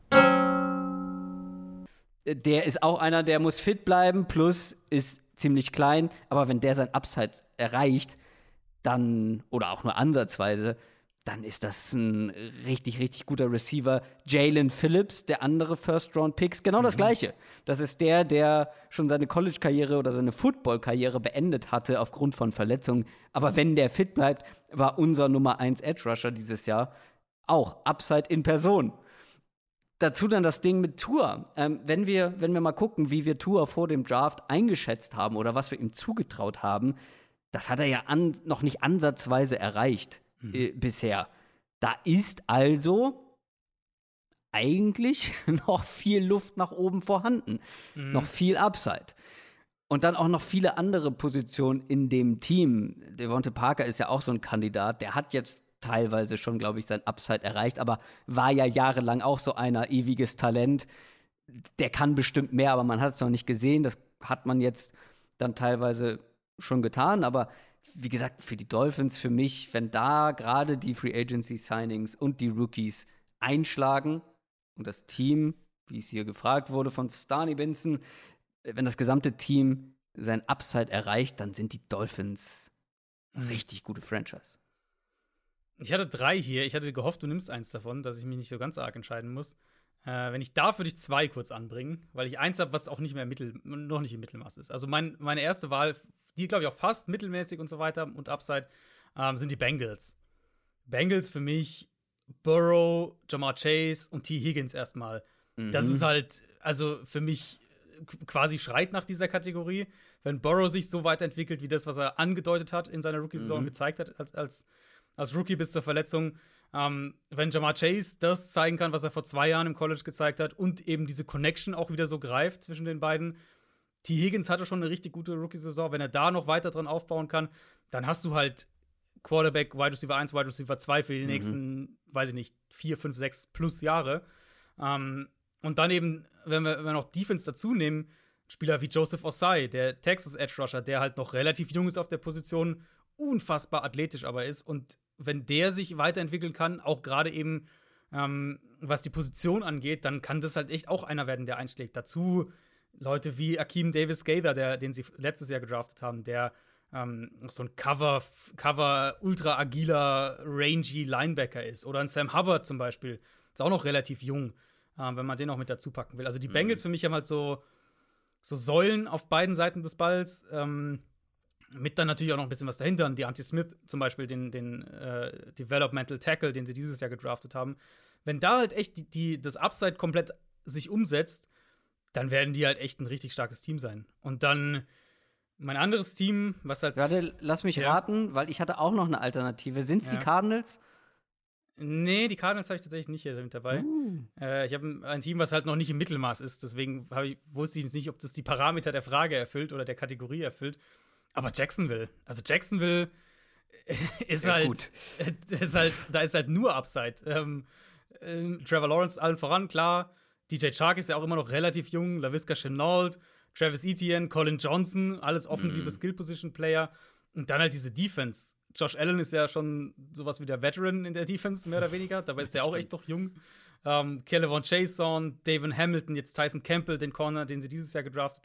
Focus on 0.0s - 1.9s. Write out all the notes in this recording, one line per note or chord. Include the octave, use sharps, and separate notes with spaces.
F#3 C4 C#4